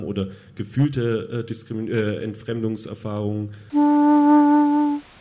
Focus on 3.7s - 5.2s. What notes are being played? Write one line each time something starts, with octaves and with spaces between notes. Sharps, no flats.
D4